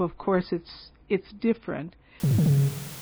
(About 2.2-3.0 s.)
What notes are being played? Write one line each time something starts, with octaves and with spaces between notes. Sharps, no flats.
C3
G#2
D3
C#3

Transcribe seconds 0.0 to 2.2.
of course it's it's different